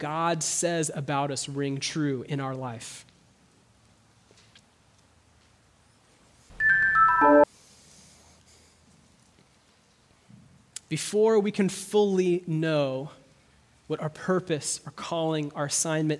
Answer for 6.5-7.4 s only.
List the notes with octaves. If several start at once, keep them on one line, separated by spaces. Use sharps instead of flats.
A6
G6
G6
E6
B5
D4 A4 D5 A5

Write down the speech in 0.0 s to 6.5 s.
God says about us ring true in our life.